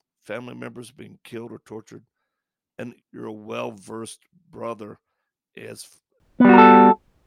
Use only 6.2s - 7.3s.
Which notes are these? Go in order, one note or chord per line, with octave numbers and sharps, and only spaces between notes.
G3 B3 F#4 A4 A#4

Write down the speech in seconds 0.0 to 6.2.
family members being killed or tortured. And you're a well versed brother as